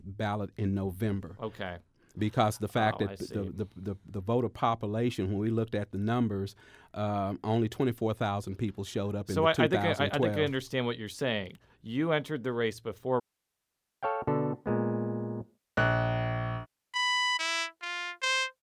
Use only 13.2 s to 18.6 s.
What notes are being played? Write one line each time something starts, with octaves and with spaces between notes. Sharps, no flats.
A4 C#5 F5 G5
B2 D3 A4
A#2 G#3 B3
A#1 F#6
B5
E4
F4
C5